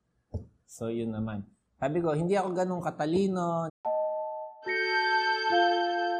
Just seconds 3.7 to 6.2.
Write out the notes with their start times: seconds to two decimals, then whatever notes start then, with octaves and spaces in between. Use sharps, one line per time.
3.85 D#5 F#5 A5
4.66 F#4 A4 G6 A#6 C#7
5.50 F4 F5 G7